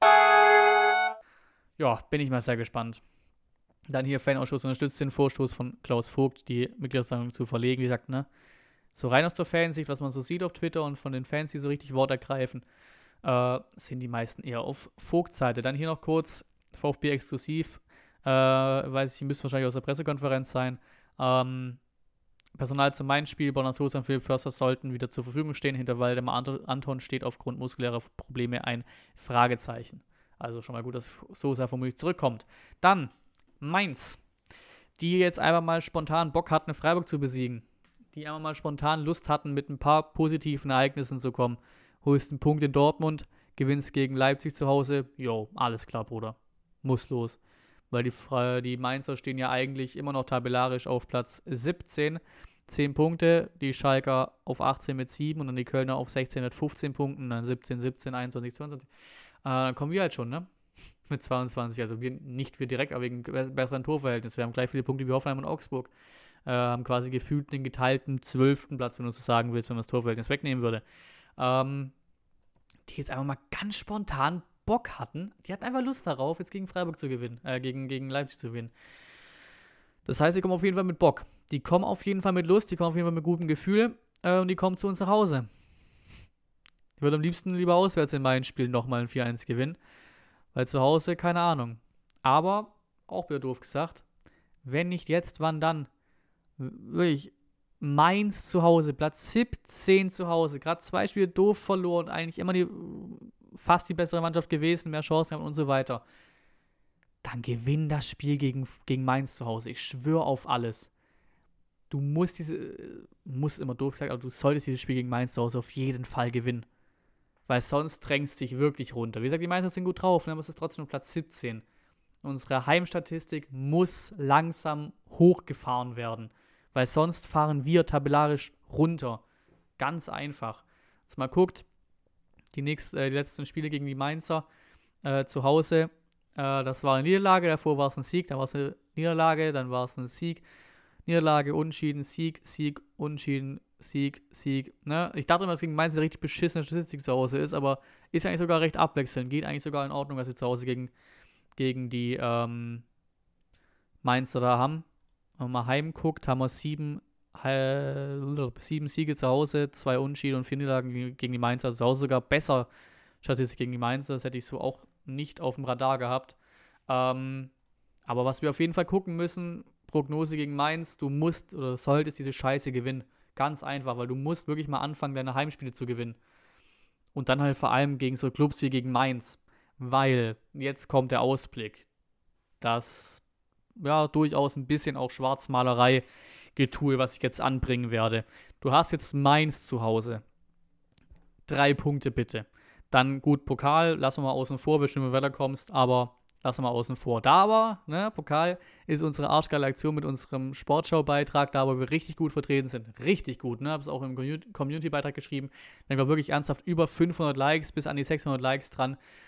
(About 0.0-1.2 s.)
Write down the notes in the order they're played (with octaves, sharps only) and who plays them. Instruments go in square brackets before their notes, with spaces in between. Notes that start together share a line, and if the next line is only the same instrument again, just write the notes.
[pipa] A3 [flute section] G#4 [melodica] F#5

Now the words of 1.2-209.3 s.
Ja, bin ich mal sehr gespannt. Dann hier Fanausschuss unterstützt den Vorstoß von Klaus Vogt, die Mitgliederversammlung zu verlegen. Wie gesagt, ne? So rein aus der Fansicht, was man so sieht auf Twitter und von den Fans, die so richtig Wort ergreifen, äh, sind die meisten eher auf Vogt-Seite. Dann hier noch kurz VfB exklusiv, äh, weiß ich, müsste wahrscheinlich aus der Pressekonferenz sein. Ähm, Personal zum Main-Spiel, Bonner Sosa und Philipp Förster sollten wieder zur Verfügung stehen. Hinter Waldemar Anton steht aufgrund muskulärer Probleme ein Fragezeichen. Also schon mal gut, dass Sosa vermutlich zurückkommt. Dann Mainz, die jetzt einfach mal spontan Bock hatten, Freiburg zu besiegen die einfach mal spontan Lust hatten, mit ein paar positiven Ereignissen zu kommen. Holst einen Punkt in Dortmund, gewinnst gegen Leipzig zu Hause. Jo, alles klar, Bruder. Muss los. Weil die, die Mainzer stehen ja eigentlich immer noch tabellarisch auf Platz 17. 10 Punkte, die Schalker auf 18 mit 7 und dann die Kölner auf 16 mit 15 Punkten, dann 17, 17, 21, 22. Äh, dann kommen wir halt schon, ne? Mit 22. Also wir, nicht wir direkt, aber wegen besseren Torverhältnis. Wir haben gleich viele Punkte wie Hoffenheim und Augsburg äh, haben quasi gefühlt den geteilten zwölften Platz, wenn du so sagen willst, wenn man das Torverhältnis wegnehmen würde. Ähm, die jetzt einfach mal ganz spontan Bock hatten. Die hatten einfach Lust darauf, jetzt gegen Freiburg zu gewinnen, äh, gegen, gegen Leipzig zu gewinnen. Das heißt, die kommen auf jeden Fall mit Bock. Die kommen auf jeden Fall mit Lust, die kommen auf jeden Fall mit gutem Gefühl äh, und die kommen zu uns nach Hause. Ich würde am liebsten lieber auswärts in meinen Spielen nochmal ein 4-1 gewinnen, weil zu Hause, keine Ahnung. Aber, auch wieder doof gesagt, wenn nicht jetzt, wann dann? Wirklich Mainz zu Hause, Platz 17 zu Hause, gerade zwei Spiele doof verloren, eigentlich immer die fast die bessere Mannschaft gewesen, mehr Chancen haben und so weiter. Dann gewinn das Spiel gegen, gegen Mainz zu Hause. Ich schwöre auf alles. Du musst diese, muss immer doof sagen, aber du solltest dieses Spiel gegen Mainz zu Hause auf jeden Fall gewinnen. Weil sonst drängst dich wirklich runter. Wie gesagt, die Mainzer sind gut drauf, ne, aber es ist trotzdem Platz 17. Unsere Heimstatistik muss langsam hochgefahren werden weil sonst fahren wir tabellarisch runter. Ganz einfach. Jetzt mal guckt, die, nächsten, äh, die letzten Spiele gegen die Mainzer äh, zu Hause, äh, das war eine Niederlage, davor war es ein Sieg, dann war es eine Niederlage, dann war es ein Sieg, Niederlage, Unschieden, Sieg, Sieg, Unschieden, Sieg, Sieg. Ne? Ich dachte immer, dass gegen Mainz eine richtig beschissene Statistik zu Hause ist, aber ist eigentlich sogar recht abwechselnd. Geht eigentlich sogar in Ordnung, was wir zu Hause gegen, gegen die ähm, Mainzer da haben. Wenn man mal heimguckt, haben wir sieben, sieben Siege zu Hause, zwei Unschieden und vier Niederlagen gegen die Mainzer. Also zu Hause sogar besser Statistik gegen die Mainzer. Das hätte ich so auch nicht auf dem Radar gehabt. Ähm, aber was wir auf jeden Fall gucken müssen, Prognose gegen Mainz, du musst oder solltest diese Scheiße gewinnen. Ganz einfach, weil du musst wirklich mal anfangen, deine Heimspiele zu gewinnen. Und dann halt vor allem gegen so Clubs wie gegen Mainz. Weil jetzt kommt der Ausblick. Das ja durchaus ein bisschen auch Schwarzmalerei Getue, was ich jetzt anbringen werde. Du hast jetzt Mainz zu Hause. Drei Punkte bitte. Dann gut, Pokal, lassen wir mal außen vor, wie du weiterkommst, aber lassen wir mal außen vor. Da aber, ne, Pokal ist unsere arschgeile Aktion mit unserem Sportschau-Beitrag, da wo wir richtig gut vertreten sind. Richtig gut, ne, habe es auch im Community-Beitrag geschrieben. Wenn wir wirklich ernsthaft über 500 Likes bis an die 600 Likes dran,